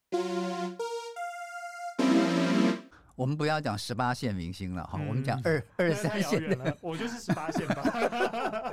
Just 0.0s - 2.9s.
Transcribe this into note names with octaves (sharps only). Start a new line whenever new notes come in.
F#3 F4
A#4
F5
F3 G3 A#3 C4 C#4 E4